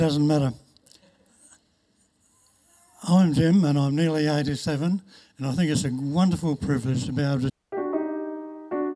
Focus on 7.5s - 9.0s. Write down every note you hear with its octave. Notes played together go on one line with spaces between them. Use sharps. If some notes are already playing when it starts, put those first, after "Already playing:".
G4
D4 F#4
D#4 G4
D4 F#4